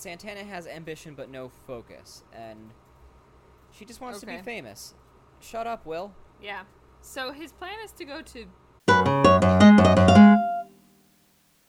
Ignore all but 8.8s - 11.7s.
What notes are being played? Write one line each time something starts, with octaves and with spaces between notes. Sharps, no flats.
F#2 B4
C#3
F#2 C#5
F#2
G#3 D#5
F#2
D#5
F#2
F5
G#3